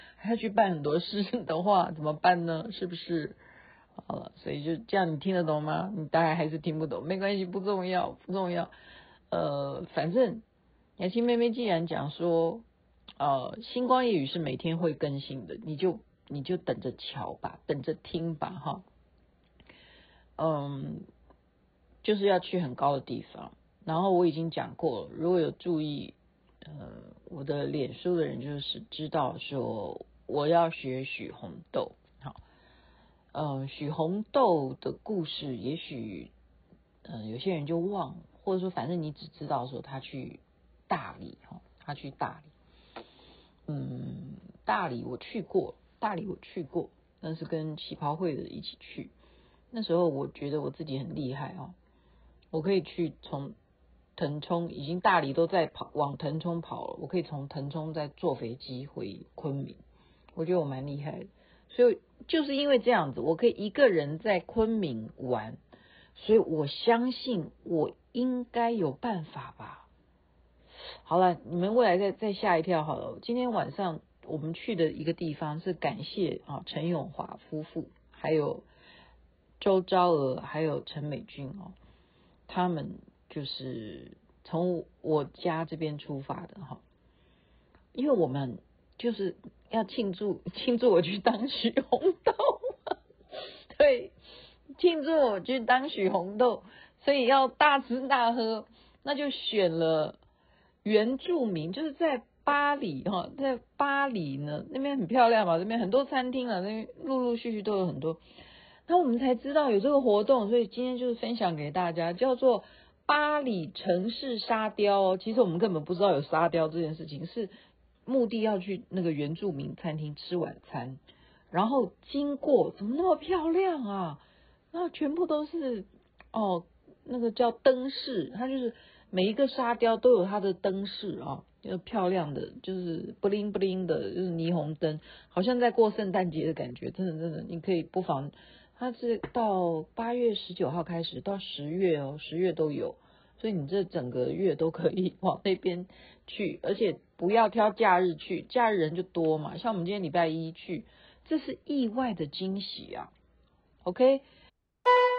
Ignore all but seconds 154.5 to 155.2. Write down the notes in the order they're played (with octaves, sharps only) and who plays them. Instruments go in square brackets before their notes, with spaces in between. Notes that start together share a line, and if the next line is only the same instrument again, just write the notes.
[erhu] B4